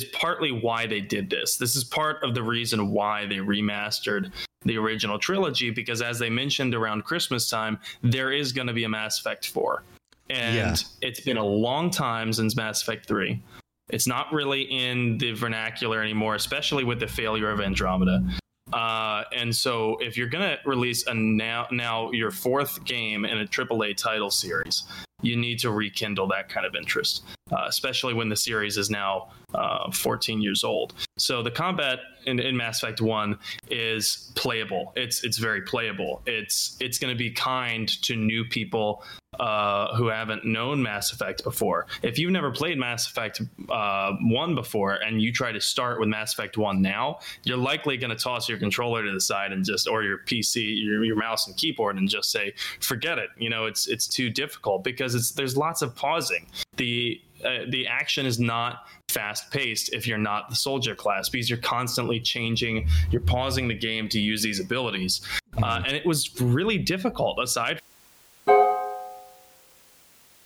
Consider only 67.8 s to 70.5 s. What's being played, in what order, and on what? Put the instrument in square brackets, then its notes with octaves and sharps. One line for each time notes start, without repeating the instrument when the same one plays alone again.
[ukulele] G#4 C5 F#5